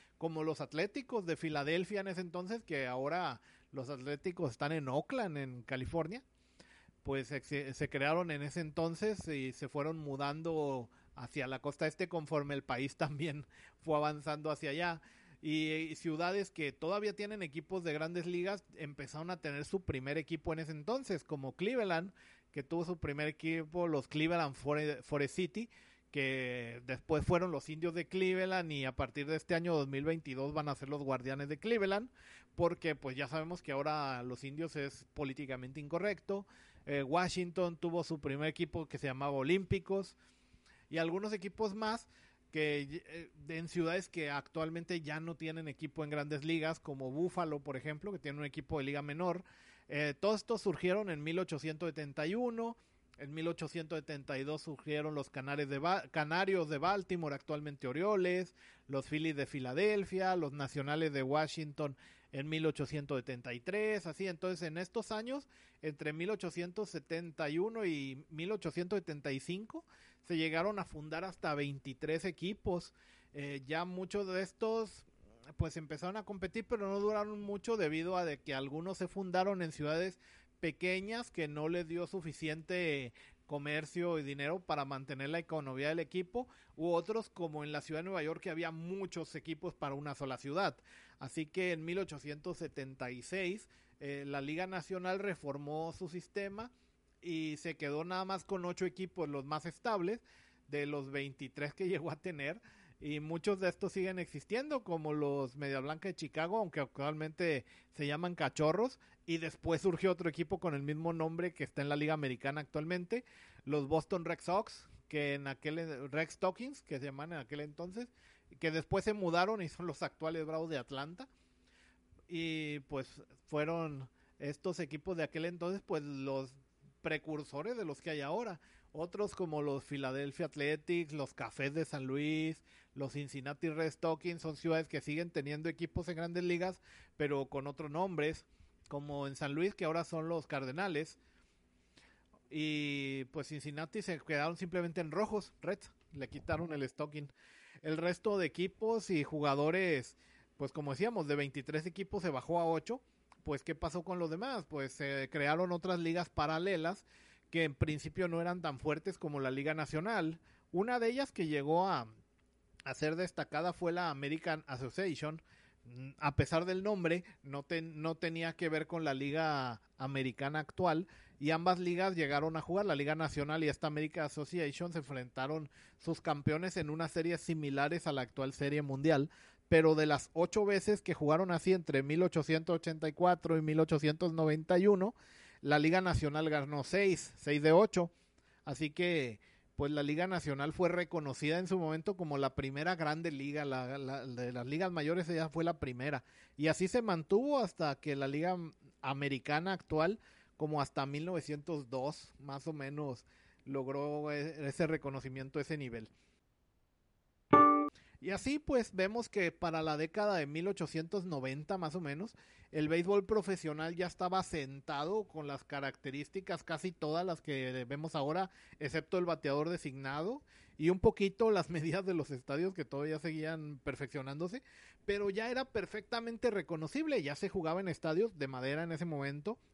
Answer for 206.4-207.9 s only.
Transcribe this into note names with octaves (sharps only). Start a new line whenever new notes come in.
D4 G4 A4 D6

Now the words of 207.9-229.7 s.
Y así pues vemos que para la década de 1890 más o menos, el béisbol profesional ya estaba sentado con las características casi todas las que vemos ahora, excepto el bateador designado y un poquito las medidas de los estadios que todavía seguían perfeccionándose, pero ya era perfectamente reconocible, ya se jugaba en estadios de madera en ese momento,